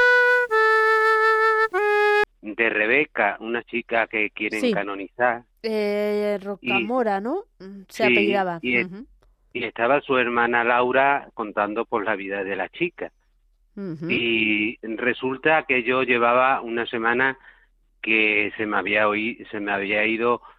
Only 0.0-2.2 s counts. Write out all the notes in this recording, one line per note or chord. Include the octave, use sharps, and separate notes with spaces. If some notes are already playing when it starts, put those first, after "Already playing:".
Already playing: B4
A4
F#4
G#4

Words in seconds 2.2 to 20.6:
de Rebeca, una chica que quieren canonizar eh, Rocamora, ¿no? Mm, se apellidaba. Y, estaba su hermana Laura contando por la vida de la chica. Y resulta que yo llevaba una semana que se me había oído, se me había ido